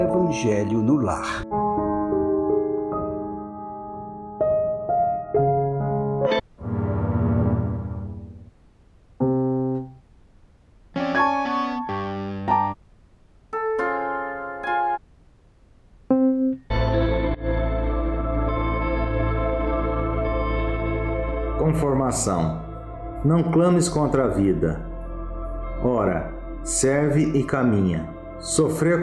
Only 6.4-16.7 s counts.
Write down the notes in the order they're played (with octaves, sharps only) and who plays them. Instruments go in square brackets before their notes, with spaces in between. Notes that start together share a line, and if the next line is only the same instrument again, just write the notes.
[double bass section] E2 G2 A#2
[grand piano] C3
[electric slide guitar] F3 C4 [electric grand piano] C#4 D5
[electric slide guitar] G#5 [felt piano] A5 C#6 G#6
[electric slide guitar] B3
[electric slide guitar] G2 [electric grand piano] G4
[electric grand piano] G5 D6 [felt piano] A5 A#5
[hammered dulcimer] A4
C#3 F4 C5
F4 G#5
[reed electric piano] C4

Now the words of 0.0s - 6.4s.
Evangelho no lar.